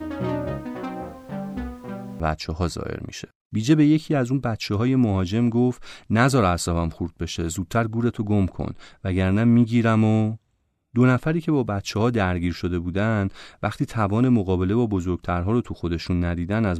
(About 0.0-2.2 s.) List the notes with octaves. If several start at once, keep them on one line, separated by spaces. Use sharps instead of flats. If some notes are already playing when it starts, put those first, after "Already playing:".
Already playing: E2 D#4
C#4
B2 F#3 D#4
D4
C#2 D#4
B3
B2 F#3
C4
D#2
D3 G3
C2 B3
B2 G3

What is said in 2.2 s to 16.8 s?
بچه ها ظاهر میشه. بیجه به یکی از اون بچه های مهاجم گفت نظر اعصابم خورد بشه زودتر گورتو گم کن وگرنه می‌گیرم و دو نفری که با بچه ها درگیر شده بودن وقتی توان مقابله با بزرگترها رو تو خودشون ندیدن از